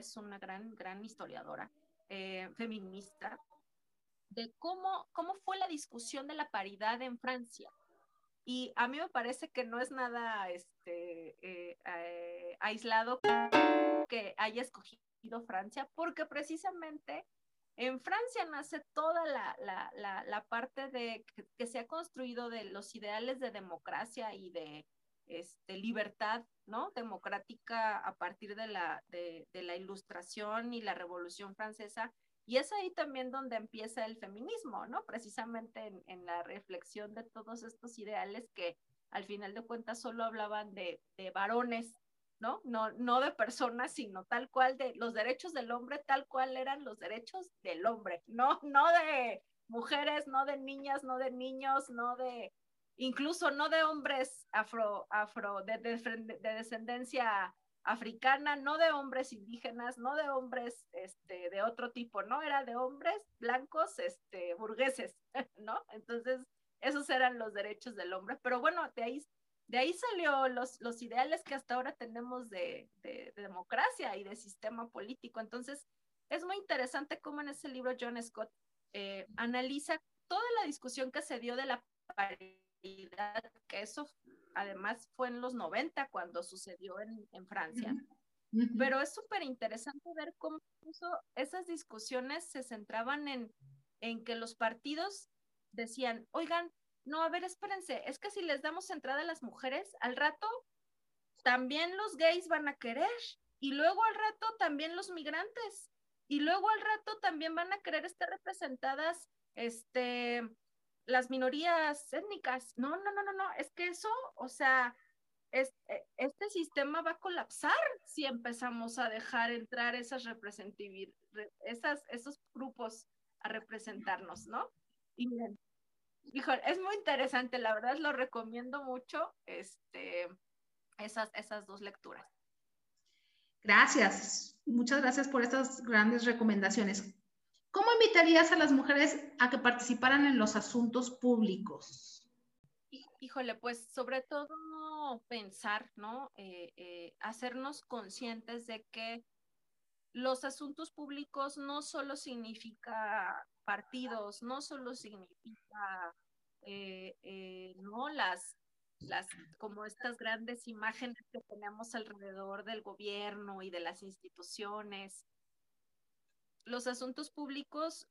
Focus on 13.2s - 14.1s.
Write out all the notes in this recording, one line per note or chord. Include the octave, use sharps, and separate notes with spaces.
A#3 G#4
D4 D#4 F4 F#4 A4 C#5